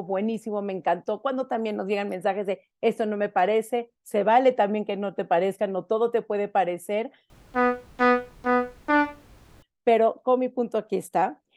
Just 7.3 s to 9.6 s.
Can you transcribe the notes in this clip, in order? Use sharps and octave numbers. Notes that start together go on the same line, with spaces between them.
B3
B3
B3
D4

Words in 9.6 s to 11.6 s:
pero con mi punto aquí está.